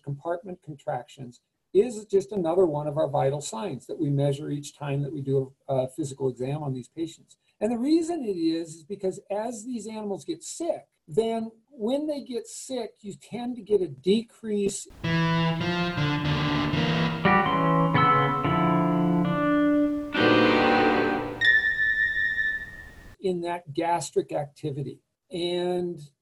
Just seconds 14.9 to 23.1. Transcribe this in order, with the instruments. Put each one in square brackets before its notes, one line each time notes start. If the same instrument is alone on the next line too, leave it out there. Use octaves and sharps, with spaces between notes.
[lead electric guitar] E3
F3
D3
D#2 D3
E3 A#3
[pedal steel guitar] G3 F#4 G4
E3 C#4 C6
C#3 B3 F#5 C6 E6
D3 F3 E4
D4
[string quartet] A#2 D3 B3 [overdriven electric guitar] D4 G4 [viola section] D#4 F#4 C5
[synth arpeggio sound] A6 A#6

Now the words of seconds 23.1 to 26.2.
in that gastric activity. And